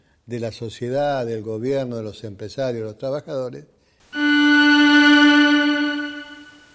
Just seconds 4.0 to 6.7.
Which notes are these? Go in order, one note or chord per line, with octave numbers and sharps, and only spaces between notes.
D4 F#6